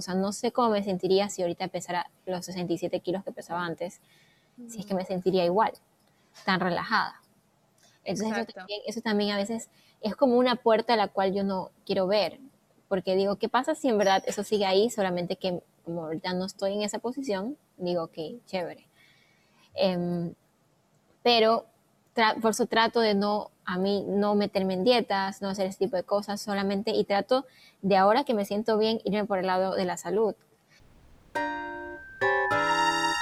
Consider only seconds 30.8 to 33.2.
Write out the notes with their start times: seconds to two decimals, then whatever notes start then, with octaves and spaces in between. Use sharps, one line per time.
31.35 D4 F4 A#5 G6
32.21 G4 C5 C#5 G#5 B5 A6
32.51 E3 D4 G#4 A#5 E6 F6 G6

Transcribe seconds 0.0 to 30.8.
O sea, no sé cómo me sentiría si ahorita pesara los 67 kilos que pesaba antes, si es que me sentiría igual, tan relajada. Entonces eso también, eso también, a veces es como una puerta a la cual yo no quiero ver, porque digo, ¿qué pasa si en verdad eso sigue ahí? Solamente que como ahorita no estoy en esa posición, digo, ok, chévere. Em, pero por eso trato de no, a mí, no meterme en dietas, no hacer ese tipo de cosas solamente y trato de ahora que me siento bien irme por el lado de la salud.